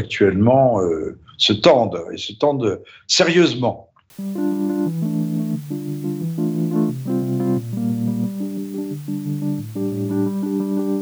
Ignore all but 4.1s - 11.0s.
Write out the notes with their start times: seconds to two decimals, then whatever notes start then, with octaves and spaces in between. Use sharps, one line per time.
4.19 G3
4.35 D4 F4
4.52 G3
4.69 D4 F4
4.86 E3
5.02 A3 D4
5.20 E3
5.37 A3 D4
5.53 D3
5.70 G3 D4 F4
5.88 D3
6.04 G3 D4 F4
6.21 E3
6.38 A3 D4 F4
6.54 E3
6.71 A3 D4 F4
6.88 C3
7.05 G3 C4 F4
7.22 C3
7.39 G3 C4 F4
7.56 A#2
7.73 G3 A#3
7.90 A#2
8.07 G3 A#3
8.24 G3
8.40 D4 G4
8.57 G3
8.74 D4 G4
8.91 D3
9.08 G3 D4
9.25 D3
9.42 G3 D4
9.58 A2
9.75 G3 D4 G4
9.92 A2
10.09 G3 D4 G4
10.26 G3
10.43 D4 G4
10.60 G3
10.77 D4 G4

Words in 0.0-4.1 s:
actuellement euh, se tendent et se tendent sérieusement.